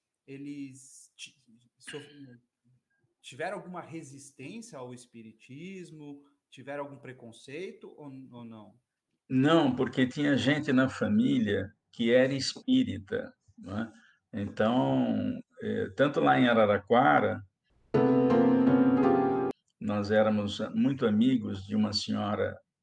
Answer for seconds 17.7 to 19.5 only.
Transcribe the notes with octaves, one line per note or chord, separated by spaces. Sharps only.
C3 A3 B3
F3 A#3 C4
C3 B3 C#4
G#4
F3 F4 G4